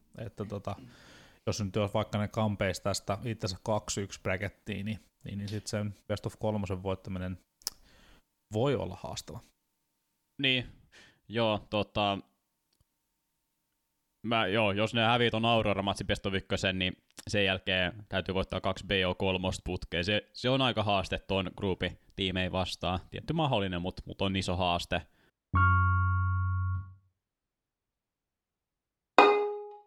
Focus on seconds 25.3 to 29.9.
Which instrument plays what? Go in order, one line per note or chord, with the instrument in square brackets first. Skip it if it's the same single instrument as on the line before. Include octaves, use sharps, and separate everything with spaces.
[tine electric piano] F#2 C#6 F6
[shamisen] G#4